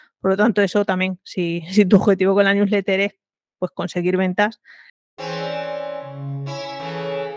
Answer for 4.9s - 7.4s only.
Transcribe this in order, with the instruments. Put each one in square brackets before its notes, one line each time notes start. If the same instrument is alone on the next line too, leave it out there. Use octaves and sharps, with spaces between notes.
[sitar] E3 C4 C#4 [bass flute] G#4
[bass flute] D5
C#3
[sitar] C#4 E4 [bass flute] C#5
[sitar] C#3 E3 A3